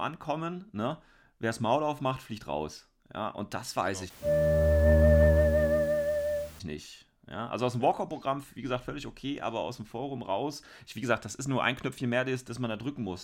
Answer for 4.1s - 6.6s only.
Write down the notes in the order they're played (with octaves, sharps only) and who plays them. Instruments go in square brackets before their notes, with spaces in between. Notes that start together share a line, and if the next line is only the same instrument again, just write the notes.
[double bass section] D#2 [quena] D5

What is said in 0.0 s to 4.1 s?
ankommen, ne? wer das Maul aufmacht, fliegt raus. Ja, und das weiß Genau.